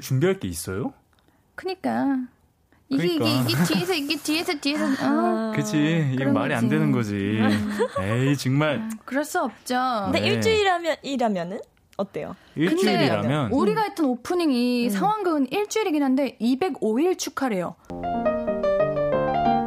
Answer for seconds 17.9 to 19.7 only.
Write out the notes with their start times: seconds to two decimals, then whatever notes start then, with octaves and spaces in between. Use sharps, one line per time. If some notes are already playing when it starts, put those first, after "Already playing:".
Already playing: F2
18.03 F5
18.14 A#3
18.25 D#5
18.47 G3 D#5
18.63 D5
18.79 D3 D#5
18.96 D5
19.12 D2 C5
19.28 G5
19.34 F5
19.45 A#3 G5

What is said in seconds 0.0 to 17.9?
준비할 게 있어요? 그니까. 이게, 그러니까. 이게, 이게 뒤에서, 이게 뒤에서, 뒤에서, 어. 그치 이게 말이 안 거지. 되는 거지. 에이 정말 그럴 수 없죠. 근데 네. 일주일이라면, 이라면은? 어때요? 일주일이라면 근데 우리가 했던 오프닝이 상황극은 일주일이긴 한데 205일 축하래요.